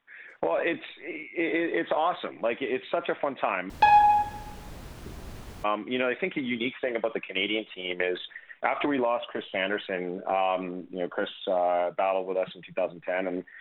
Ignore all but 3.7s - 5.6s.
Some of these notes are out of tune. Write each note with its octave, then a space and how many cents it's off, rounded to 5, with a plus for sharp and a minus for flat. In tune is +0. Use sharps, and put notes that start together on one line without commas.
G#5 +10